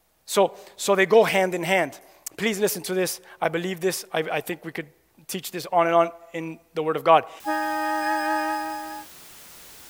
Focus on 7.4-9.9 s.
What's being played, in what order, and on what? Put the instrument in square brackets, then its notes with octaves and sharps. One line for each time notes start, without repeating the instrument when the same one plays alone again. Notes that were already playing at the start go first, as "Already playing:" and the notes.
[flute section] D#4 G#5 G#6